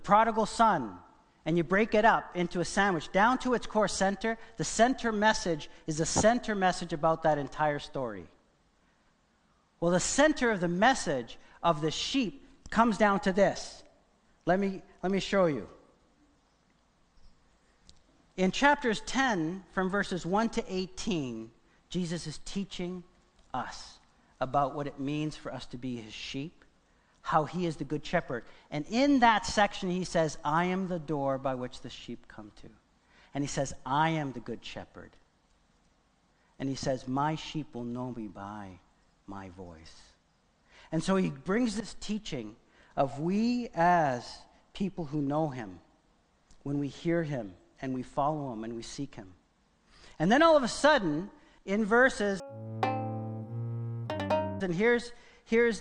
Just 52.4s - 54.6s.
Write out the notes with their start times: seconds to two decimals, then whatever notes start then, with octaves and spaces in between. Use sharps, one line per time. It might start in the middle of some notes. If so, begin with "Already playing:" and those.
Already playing: C#4
52.51 A2
52.83 C4 D4
53.47 A#2
54.10 G2 D#4
54.20 D4
54.30 C#4 D#4